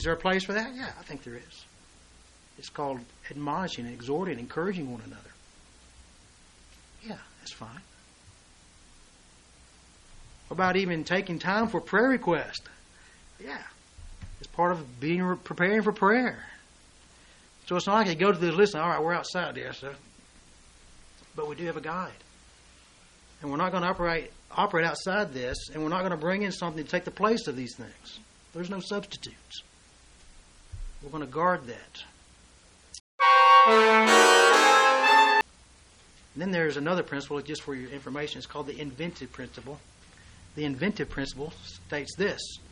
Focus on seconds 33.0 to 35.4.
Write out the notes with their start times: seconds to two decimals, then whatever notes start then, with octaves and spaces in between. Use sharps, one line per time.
33.20 B4 C5 G5 A#5 C#6
33.67 A3
34.06 D#4 F#4 G4 A#4 B4 C#5
34.51 C4 G#4 A4 C5 G#5
35.04 B3 C#4 G#4 A5